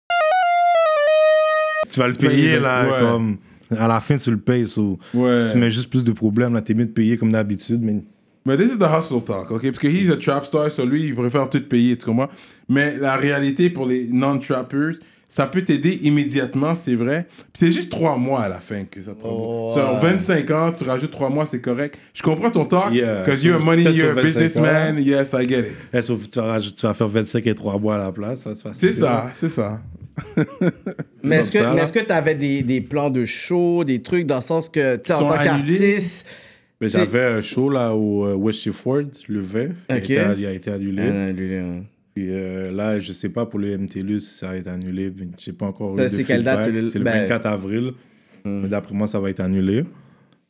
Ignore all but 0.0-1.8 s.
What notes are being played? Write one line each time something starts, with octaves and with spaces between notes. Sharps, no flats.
F5
D#5
F#5
F5
E5
D#5
D5
D#5